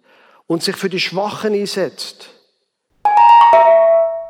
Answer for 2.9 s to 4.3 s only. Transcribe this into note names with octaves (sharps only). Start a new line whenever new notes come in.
G#5
A#5
A#5
C#6
E5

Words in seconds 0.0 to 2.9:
und sich für die Schwachen einsetzt,